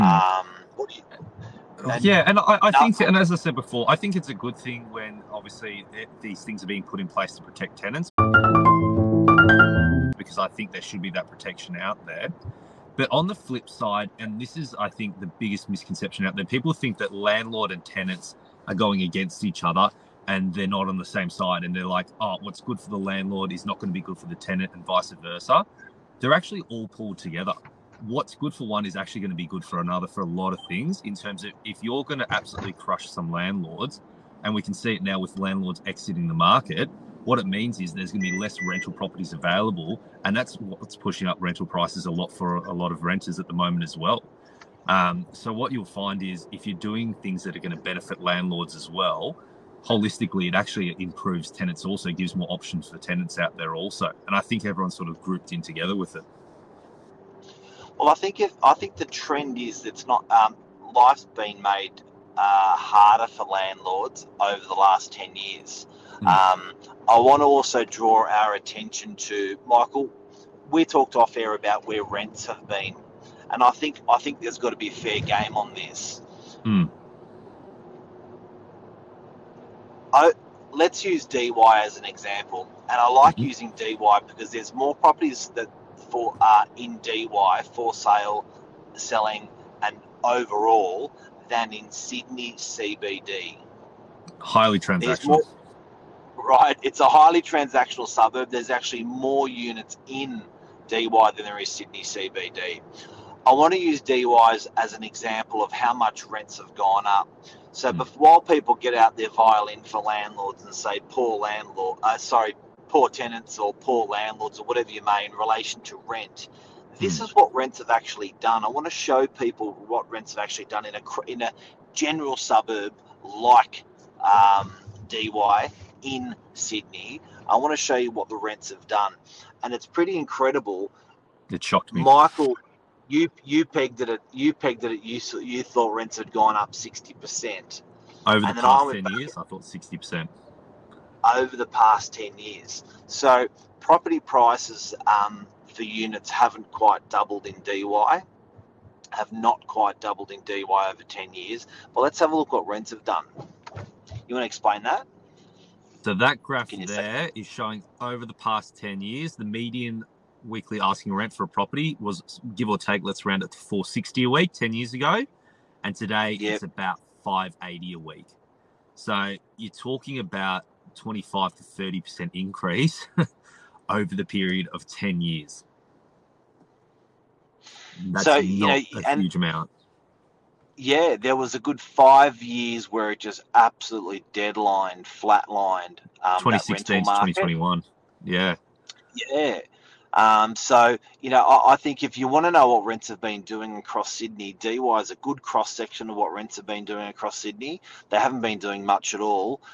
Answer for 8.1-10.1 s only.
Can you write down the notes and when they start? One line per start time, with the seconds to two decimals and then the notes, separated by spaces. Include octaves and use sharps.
8.18 A2 D6
8.34 A2 F6
8.44 E6
8.50 E3
8.55 D6
8.65 E3 C6
8.81 A2
8.96 A2
9.12 E3
9.28 E3 D6
9.38 F6
9.44 A2
9.49 G6
9.59 E3 F6
9.75 E2
9.90 C3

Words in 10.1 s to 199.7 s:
because I think there should be that protection out there. But on the flip side, and this is, I think, the biggest misconception out there, people think that landlord and tenants are going against each other and they're not on the same side. And they're like, oh, what's good for the landlord is not going to be good for the tenant and vice versa. They're actually all pulled together what's good for one is actually going to be good for another for a lot of things in terms of if you're going to absolutely crush some landlords and we can see it now with landlords exiting the market what it means is there's going to be less rental properties available and that's what's pushing up rental prices a lot for a lot of renters at the moment as well um, so what you'll find is if you're doing things that are going to benefit landlords as well holistically it actually improves tenants also gives more options for tenants out there also and i think everyone's sort of grouped in together with it Well, I think if I think the trend is it's not um, life's been made uh, harder for landlords over the last ten years. Mm. Um, I want to also draw our attention to Michael. We talked off air about where rents have been, and I think I think there's got to be a fair game on this. Mm. I, let's use Dee Why as an example, and I like Mhm. using Dee Why because there's more properties that for are in Dee Why for sale, selling, and overall than in Sydney CBD. Highly transactional. more, right? It's a highly transactional suburb. There's actually more units in Dee Why than there is Sydney CBD. I want to use DYs as an example of how much rents have gone up. So Mm. while people get out their violin for landlords and say poor landlord, uh, sorry, poor tenants or poor landlords or whatever you may in relation to rent, this Mm. is what rents have actually done. I want to show people what rents have actually done in a in a general suburb like um, Dee Why in Sydney. I want to show you what the rents have done, and it's pretty incredible. It shocked me. Michael, you you pegged it at you pegged it at you you thought rents had gone up sixty percent Over the past 10 back- years, I thought 60%. over the past ten years. So property prices um, for units haven't quite doubled in Dee Why, have not quite doubled in Dee Why over ten years. But let's have a look what rents have done. You want to explain that? So that graph you say- there is showing over the past 10 years, the median weekly asking rent for a property was give or take, let's round it to 460 a week 10 years ago. And today Yep. it's about 580 a week. So you're talking about 25 to 30% increase over the period of 10 years. That's So, not you know, a and- huge amount. Yeah, there was a good five years where it just absolutely deadlined, flatlined. Um, 2016 rental to 2021. Yeah. Yeah. Um, so, you know, I, I think if you want to know what rents have been doing across Sydney, Dee Why is a good cross section of what rents have been doing across Sydney. They haven't been doing much at all.